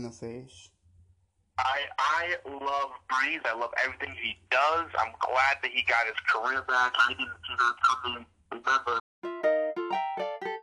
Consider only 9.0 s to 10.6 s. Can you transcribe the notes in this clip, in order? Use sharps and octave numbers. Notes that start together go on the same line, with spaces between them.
F4 E5
D#4 A#4 D#5 F5
F4 A4
E5 G5 A#5
A4 D5 F5
G4 A4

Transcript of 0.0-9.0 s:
the face. I I love Brees. I love everything he does. I'm glad that he got his career back. I didn't see that coming. Remember,